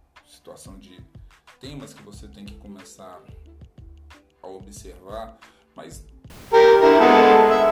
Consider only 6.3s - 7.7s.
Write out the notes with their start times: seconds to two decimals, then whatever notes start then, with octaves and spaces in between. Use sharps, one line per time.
6.53 G4 A#4
6.81 D3 E4 A#4
7.00 G#3 B3 A4
7.50 E5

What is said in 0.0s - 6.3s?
situação de temas que você tem que começar a observar, mas